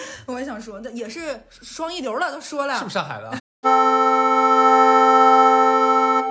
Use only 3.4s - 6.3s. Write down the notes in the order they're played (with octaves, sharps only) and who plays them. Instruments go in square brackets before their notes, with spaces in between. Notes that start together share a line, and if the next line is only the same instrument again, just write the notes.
[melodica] C4 A4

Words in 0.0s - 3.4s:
我也想说，那也是双一流了，都说了，是不是上海的？